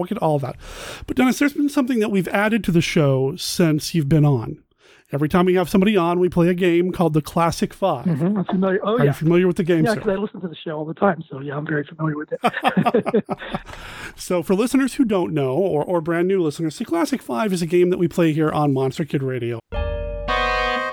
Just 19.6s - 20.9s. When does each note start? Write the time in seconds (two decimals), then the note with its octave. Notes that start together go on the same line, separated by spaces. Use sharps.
19.72 F#1 D#2 A#4 D5 G#5
20.28 B3 C5 D#5 C#6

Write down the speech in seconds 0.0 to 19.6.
We'll get to all of that. But Dennis, there's been something that we've added to the show since you've been on. Every time we have somebody on, we play a game called the Classic 5 mm-hmm. I'm familiar. Oh, Are yeah. you familiar with the game? Yeah, because I listen to the show all the time. So yeah, I'm very familiar with it. so for listeners who don't know, or, or brand new listeners, the Classic Five is a game that we play here on Monster Kid Radio.